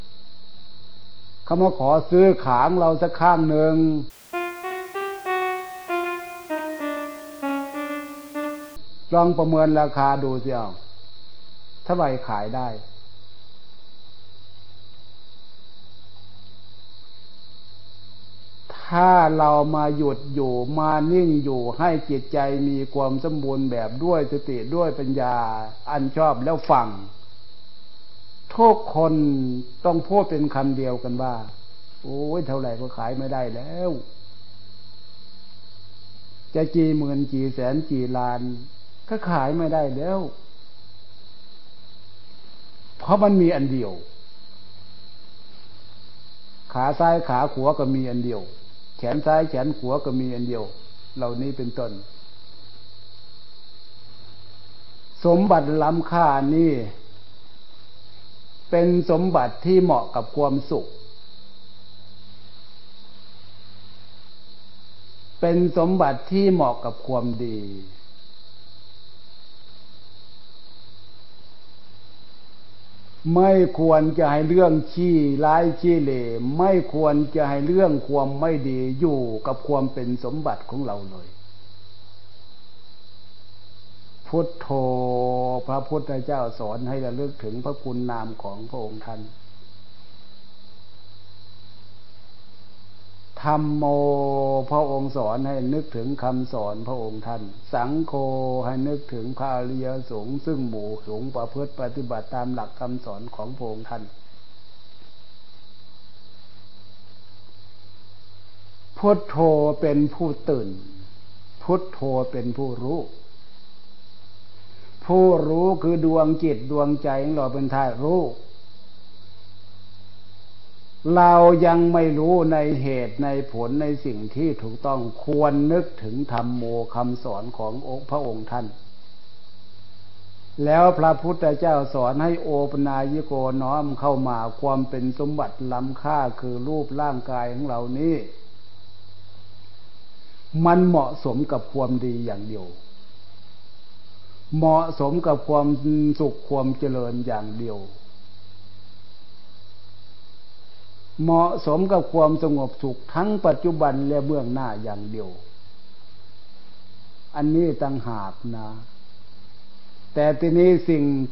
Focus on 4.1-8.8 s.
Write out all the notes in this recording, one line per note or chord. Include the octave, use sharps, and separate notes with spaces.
F4
F#4
G4
F#4
F4
D#4
D4
C#4
D4
D4